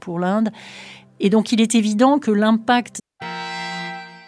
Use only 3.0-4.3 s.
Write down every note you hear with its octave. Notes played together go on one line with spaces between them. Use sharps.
F3 A#3 E5 G5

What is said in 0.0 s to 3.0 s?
pour l'Inde. Et donc, il est évident que l'impact